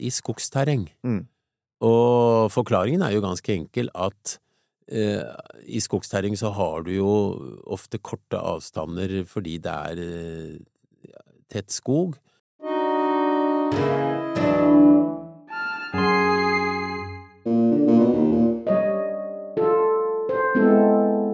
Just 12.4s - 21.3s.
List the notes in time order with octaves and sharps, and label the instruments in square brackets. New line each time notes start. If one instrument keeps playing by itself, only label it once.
[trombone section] D4 [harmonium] D#4 F#4 D#5
[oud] C#3 E3 A#3 [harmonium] E4 D#5
[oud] D2 F#3 D4 [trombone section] E3
[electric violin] A5 F6
[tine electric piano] F#2 C6 [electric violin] G#4 C7
[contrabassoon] A#2
D3
A#2
B2
D#2
A#2
[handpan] G3 C#5 D#5
F4 A4
C5
G#3 B3 C4 E4 A4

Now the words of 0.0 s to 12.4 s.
i skogsterreng. Mm. Og forklaringen er jo ganske enkel at i skogsterreng så har du jo ofte korte avstander fordi det er tett skog,